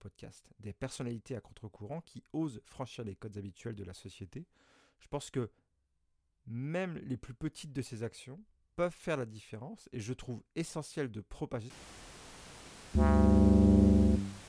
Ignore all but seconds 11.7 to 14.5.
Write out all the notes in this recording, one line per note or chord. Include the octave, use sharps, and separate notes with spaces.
D2 G2